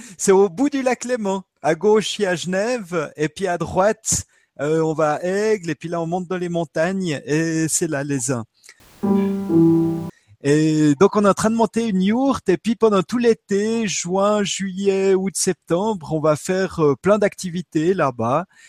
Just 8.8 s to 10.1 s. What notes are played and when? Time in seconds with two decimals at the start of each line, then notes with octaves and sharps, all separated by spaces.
9.03 G3
9.49 E3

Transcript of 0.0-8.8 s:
C'est au bout du lac Léman. À gauche, il y a Genève, et puis à droite, euh, on va à Aigle, et puis là, on monte dans les montagnes, et c'est là, l'Aisin.